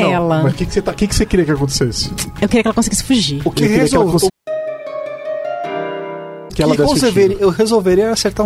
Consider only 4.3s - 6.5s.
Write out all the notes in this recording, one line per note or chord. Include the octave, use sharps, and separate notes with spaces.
D#5
D5
C#5
D5
D#5
F5
E3 G3 A#3 D4